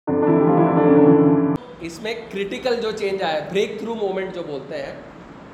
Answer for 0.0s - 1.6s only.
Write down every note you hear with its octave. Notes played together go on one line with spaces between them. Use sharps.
F2 D3 D4
D4
E3 E4
G4
F3 F4
E3 E4
D3 D4
D3 D4
C#3 C#4
D4
E3 E4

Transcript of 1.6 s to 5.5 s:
اس میں کرٹیکل جو چینج آیا بریک تھرو مومنٹ جو بولتے ہیں